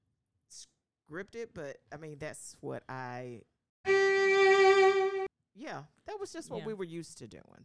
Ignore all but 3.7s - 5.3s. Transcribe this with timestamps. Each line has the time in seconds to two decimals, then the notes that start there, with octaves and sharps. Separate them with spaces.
3.86 G4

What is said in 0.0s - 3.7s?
scripted, but I mean, that's what I,